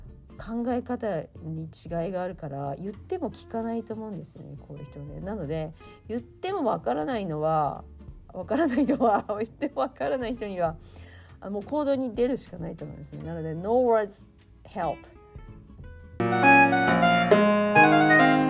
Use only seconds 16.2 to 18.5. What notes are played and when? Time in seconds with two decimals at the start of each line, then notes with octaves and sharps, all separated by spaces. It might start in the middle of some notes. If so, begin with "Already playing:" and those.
Already playing: A#2 F#3
16.32 F#5
16.43 C#4 G#5
16.72 F#5
16.87 A#1
17.02 F5
17.31 G#3
17.75 D#3 G#5
17.83 F#5
17.92 F5
18.00 F#5
18.10 D#5
18.19 C4 F5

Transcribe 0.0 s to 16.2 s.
考え方に違いがあるから言っても聞かないと思うんですよねこういう人ね。なので言ってもわからないのはわからないのは 言ってもわからない人にはあもう行動に出るしかないと思うんですね。なので No words help